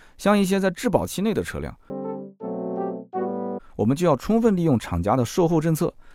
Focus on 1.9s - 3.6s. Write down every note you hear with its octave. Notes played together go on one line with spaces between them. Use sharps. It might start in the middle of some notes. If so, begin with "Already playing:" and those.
Already playing: D3 G3 C4
A4
B2 F#3 A3 C4 A4
G4
A2 G3 B3 F#4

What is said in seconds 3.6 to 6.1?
我们就要充分利用厂家的售后政策。